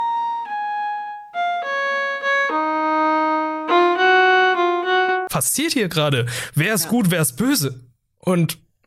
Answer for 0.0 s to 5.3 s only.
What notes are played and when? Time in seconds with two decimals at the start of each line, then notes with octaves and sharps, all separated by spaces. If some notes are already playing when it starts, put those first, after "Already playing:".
Already playing: A#5
0.47 G#5
1.34 F5
1.64 C#5
2.23 C#5
2.51 D#4
3.68 F4
3.97 F#4
4.56 F4
4.85 F#4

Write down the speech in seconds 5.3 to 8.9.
passiert hier gerade? Wer ist ja. gut, wer ist böse? Und